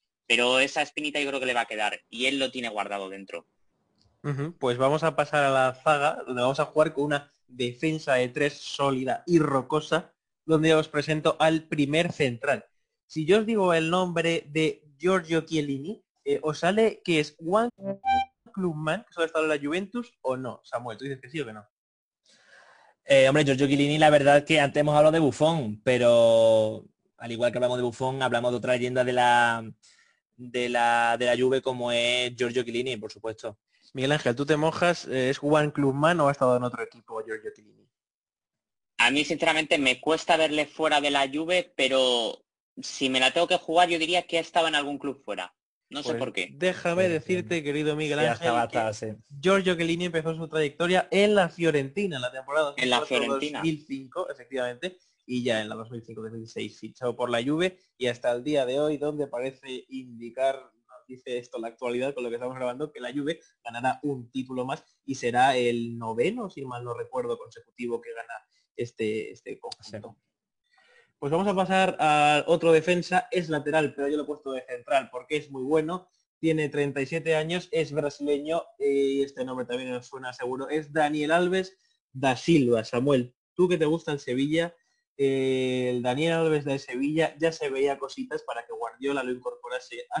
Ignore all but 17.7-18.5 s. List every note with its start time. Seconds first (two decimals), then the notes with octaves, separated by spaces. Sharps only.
17.80 C3 G3
18.06 E2 G5